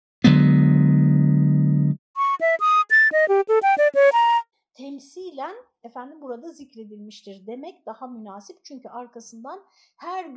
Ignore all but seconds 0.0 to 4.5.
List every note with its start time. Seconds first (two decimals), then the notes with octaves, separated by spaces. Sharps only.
0.24 D3 F#3 G#3 B3
2.17 C#6
2.41 E5
2.60 D#6
2.91 A6
3.12 D#5
3.29 G4
3.49 A4
3.63 G5
3.78 D5
3.95 C#5
4.13 A#5